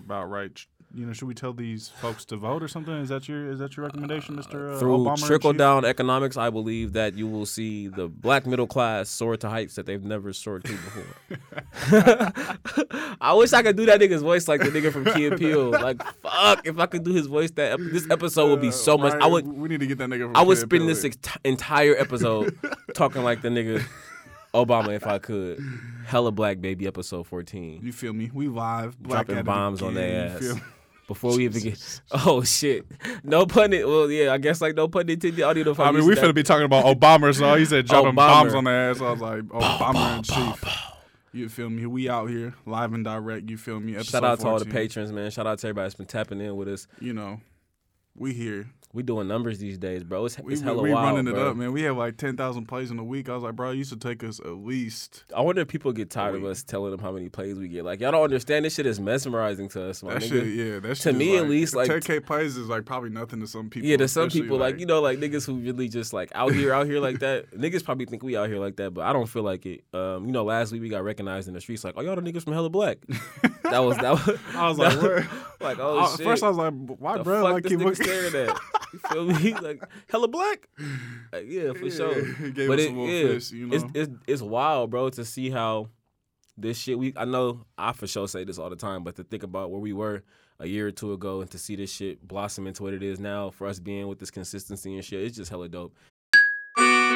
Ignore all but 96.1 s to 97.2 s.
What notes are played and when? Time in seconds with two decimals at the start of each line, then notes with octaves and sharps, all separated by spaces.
96.33 G#6
96.77 B3 F#4 D6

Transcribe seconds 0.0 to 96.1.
about right. You know, should we tell these folks to vote or something? Is that your is that your recommendation, Mr. Uh, Through Obama? trickle down economics, I believe that you will see the black middle class soar to heights that they've never soared to before. I wish I could do that nigga's voice like the nigga from Key and Peele. Like, fuck, if I could do his voice, that ep- this episode would be so much. I would We need to get that nigga. From I would Kid spend Peele. this ex- entire episode talking like the nigga Obama if I could. Hella Black Baby episode 14. You feel me? We live. Black Dropping bombs on their you ass. Feel me? Before we even get. Oh, shit. No pun it. Well, yeah, I guess like no pun intended. I don't know if I mean, we finna be talking about Obama, so he said dropping Obama. bombs on the ass. So I was like, Obama in chief. You feel me? We out here live and direct. You feel me? Episode Shout out to all the patrons, man. Shout out to everybody that's been tapping in with us. You know, we here. We doing numbers these days, bro. It's, We, it's we, hella we wild, running it bro. up, man. We have like ten thousand plays in a week. I was like, bro, it used to take us at least. I wonder if people get tired of us telling them how many plays we get. Like, y'all don't understand. This shit is mesmerizing to us, my That nigga. shit, yeah, that shit. is me, at least, like- 10k plays is like probably nothing to some people. Yeah, to some people, like, you know, like niggas who really just like out here, out here like that. Niggas probably think we out here like that, but I don't feel like it. Um, you know, last week we got recognized in the streets, like, oh, y'all the niggas from Hella Black. that was that was. I was like, where? like, oh Uh, shit. First, I was like, why, bro? Like, keep looking. staring at? You feel me? Like Hella Black. Like, yeah, for sure. gave but us it, a yeah, fist, you know. it's, it's it's wild, bro, to see how this shit. We I know I for sure say this all the time, but to think about where we were a year or two ago and to see this shit blossom into what it is now for us being with this consistency and shit, it's just hella dope.